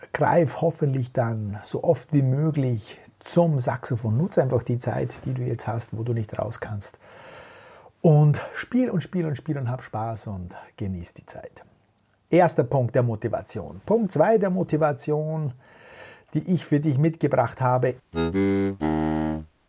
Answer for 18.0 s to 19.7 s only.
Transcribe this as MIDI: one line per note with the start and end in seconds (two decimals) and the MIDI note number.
18.15 18.28 40
18.33 18.69 43
18.81 19.37 39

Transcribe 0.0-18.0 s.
greif hoffentlich dann so oft wie möglich zum Saxophon. Nutze einfach die Zeit, die du jetzt hast, wo du nicht raus kannst. Und spiel und spiel und spiel und hab Spaß und genieß die Zeit. Erster Punkt der Motivation. Punkt zwei der Motivation, die ich für dich mitgebracht habe,